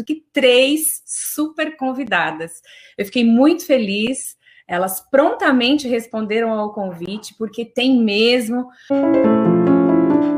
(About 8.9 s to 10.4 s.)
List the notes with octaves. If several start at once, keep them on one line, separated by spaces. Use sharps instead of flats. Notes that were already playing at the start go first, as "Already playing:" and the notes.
Already playing: C#4 C#5
E4
C5
A3
F3
C#4
E4
D4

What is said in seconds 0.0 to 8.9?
que três super convidadas. Eu fiquei muito feliz elas prontamente responderam ao convite, porque tem mesmo